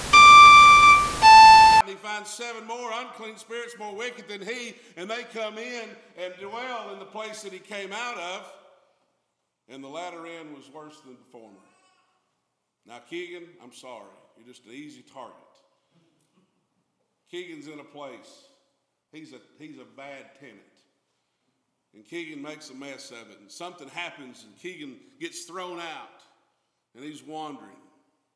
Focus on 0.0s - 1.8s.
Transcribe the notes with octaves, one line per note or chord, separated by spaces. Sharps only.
D6
A5